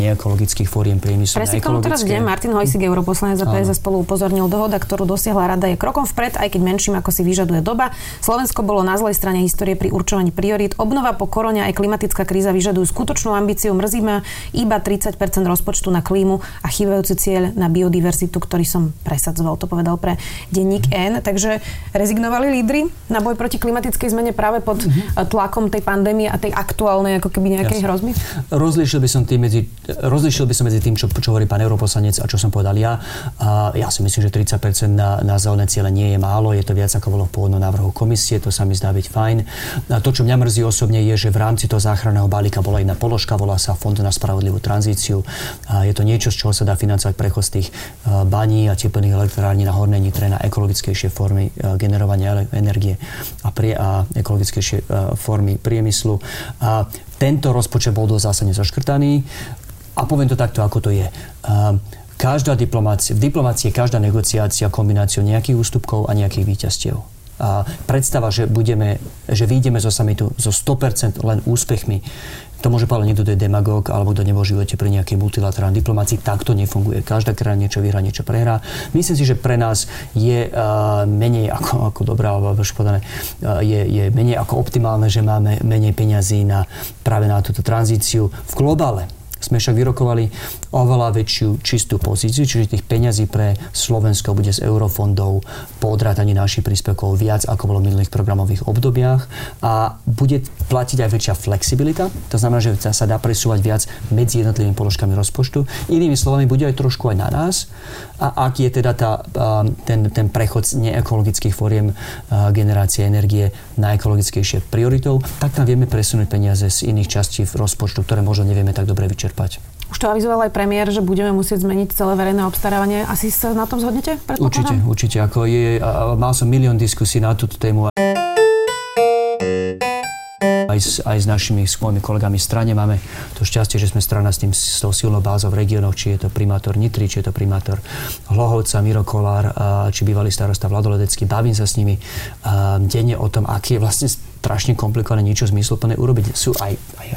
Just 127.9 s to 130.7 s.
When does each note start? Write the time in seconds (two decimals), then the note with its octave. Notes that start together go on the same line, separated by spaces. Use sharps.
127.97 G3
128.15 F4
128.37 A4
128.68 B4
128.97 A#3
129.40 F#2
129.81 B3
130.03 G5
130.42 G3